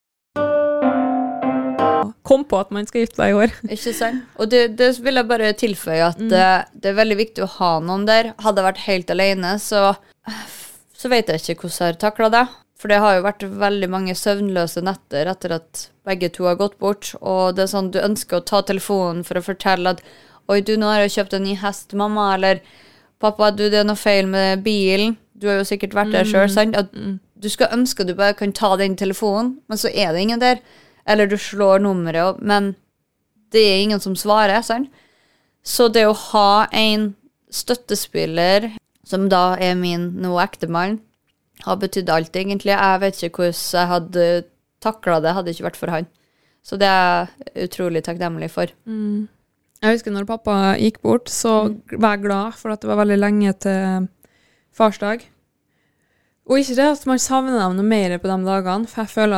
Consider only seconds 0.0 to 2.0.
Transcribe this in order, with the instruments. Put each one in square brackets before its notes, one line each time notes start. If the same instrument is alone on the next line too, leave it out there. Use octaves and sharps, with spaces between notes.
[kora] D4
[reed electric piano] C4 F5 F#5
C4 C5 E5
[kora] C4 [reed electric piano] D#4 A#4 E5